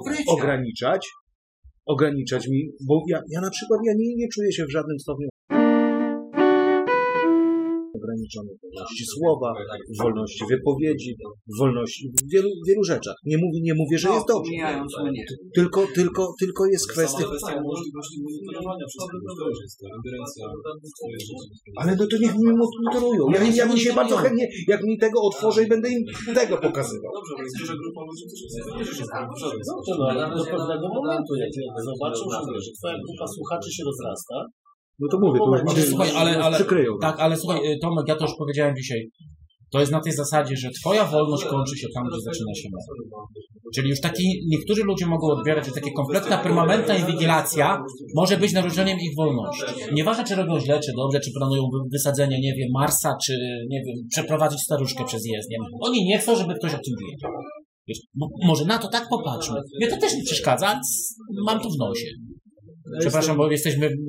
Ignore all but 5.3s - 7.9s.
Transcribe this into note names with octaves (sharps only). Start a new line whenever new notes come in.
A#3 D4
D4 F#4
B4
E4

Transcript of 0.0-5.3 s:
ograniczać, ograniczać mi, bo ja, ja na przykład ja nie, nie czuję się w żadnym stopniu